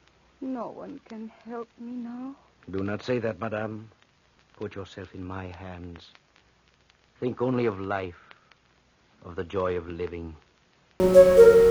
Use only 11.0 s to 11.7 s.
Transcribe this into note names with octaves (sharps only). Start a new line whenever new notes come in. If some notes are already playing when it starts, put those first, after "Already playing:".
Already playing: F#3
C#5
A#4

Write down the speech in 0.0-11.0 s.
No one can help me now. Do not say that, madame. Put yourself in my hands. Think only of life, of the joy of living.